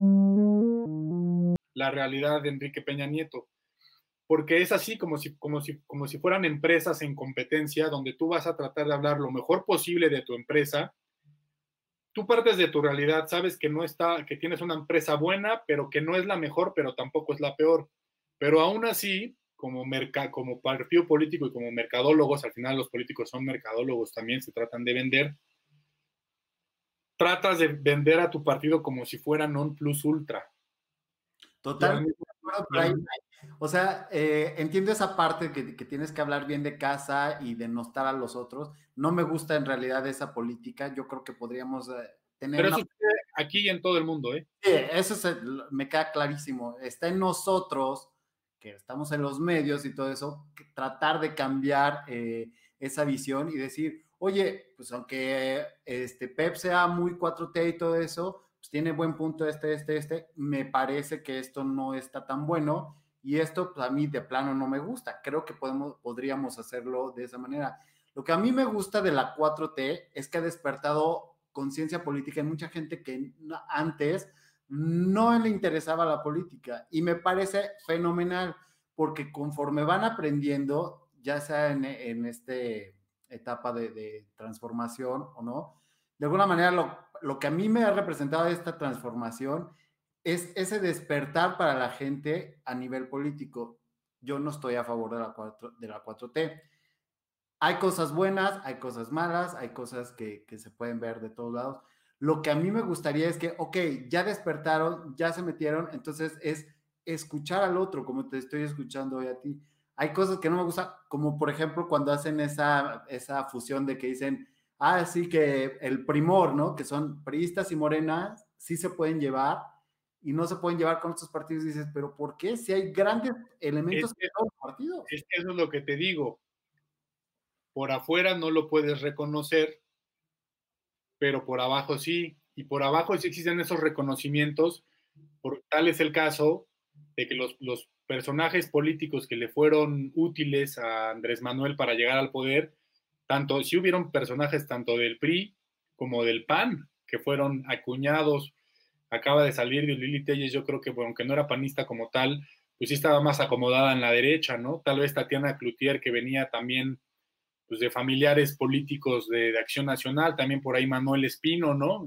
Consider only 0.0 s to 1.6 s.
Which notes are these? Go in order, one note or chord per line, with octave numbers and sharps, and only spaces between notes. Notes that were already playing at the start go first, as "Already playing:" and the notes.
Already playing: G3
G#3
A#3
D#3
F3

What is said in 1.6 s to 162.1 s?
la realidad de Enrique Peña Nieto porque es así como si, como, si, como si fueran empresas en competencia donde tú vas a tratar de hablar lo mejor posible de tu empresa. Tú partes de tu realidad, sabes que no está, que tienes una empresa buena, pero que no es la mejor, pero tampoco es la peor. Pero aún así, como, merca, como partido político y como mercadólogos, al final los políticos son mercadólogos, también se tratan de vender. Tratas de vender a tu partido como si fuera non plus ultra. Totalmente. O sea, eh, entiendo esa parte que, tienes que hablar bien de casa y denostar a los otros. No me gusta en realidad esa política. Yo creo que podríamos eh, tener. Pero eso aquí y en todo el mundo, ¿eh? Sí, eso me queda clarísimo. Está en nosotros, que estamos en los medios y todo eso, tratar de cambiar eh, esa visión y decir, oye, pues aunque este Pep sea muy 4T y todo eso, pues, tiene buen punto este, este, este, me parece que esto no está tan bueno y esto pues, a mí de plano no me gusta. Creo que podemos, podríamos hacerlo de esa manera. Lo que a mí me gusta de la 4T es que ha despertado conciencia política en mucha gente que antes no le interesaba la política y me parece fenomenal porque conforme van aprendiendo, ya sea en, en esta etapa de, de transformación o no, de alguna manera lo, lo que a mí me ha representado esta transformación es ese despertar para la gente a nivel político. Yo no estoy a favor de la, 4, de la 4T. Hay cosas buenas, hay cosas malas, hay cosas que, que se pueden ver de todos lados. Lo que a mí me gustaría es que, ok, ya despertaron, ya se metieron, entonces es escuchar al otro, como te estoy escuchando hoy a ti. Hay cosas que no me gustan, como por ejemplo cuando hacen esa, esa fusión de que dicen, ah, sí que el primor, ¿no? Que son priistas y morenas, sí se pueden llevar y no se pueden llevar con estos partidos. dices, pero ¿por qué? Si hay grandes elementos en los partidos. Es que eso es lo que te digo. Por afuera no lo puedes reconocer, pero por abajo sí. Y por abajo sí existen esos reconocimientos. Por, tal es el caso de que los, los personajes políticos que le fueron útiles a Andrés Manuel para llegar al poder, tanto, si hubieron personajes tanto del PRI como del PAN que fueron acuñados. Acaba de salir de Lili Telles, yo creo que, aunque no era panista como tal, pues sí estaba más acomodada en la derecha, ¿no? Tal vez Tatiana Cloutier, que venía también pues, de familiares políticos de, Acción Nacional, también por ahí Manuel Espino, ¿no?